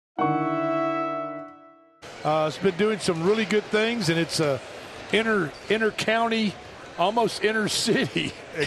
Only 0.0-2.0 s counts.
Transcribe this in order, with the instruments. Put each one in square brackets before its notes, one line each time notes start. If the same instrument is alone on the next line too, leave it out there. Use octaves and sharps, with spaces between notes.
[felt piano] D3 D#3 [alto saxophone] E4 [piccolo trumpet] E5 [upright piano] F#5 C#6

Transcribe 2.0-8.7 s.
uh, it's been doing some really good things, and it's a inter inter county almost inner city exactly.